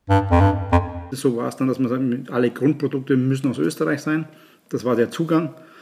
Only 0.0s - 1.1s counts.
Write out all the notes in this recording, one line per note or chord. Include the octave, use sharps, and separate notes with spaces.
G2
F2
G2
F2